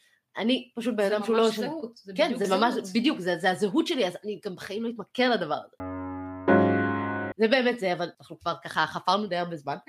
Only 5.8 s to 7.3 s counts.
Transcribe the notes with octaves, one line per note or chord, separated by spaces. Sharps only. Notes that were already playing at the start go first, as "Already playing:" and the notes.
Already playing: F#2
G#2 F#3 C#4 F4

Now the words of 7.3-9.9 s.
זה באמת זה, אבל אנחנו כבר ככה חפרנו די הרבה זמן.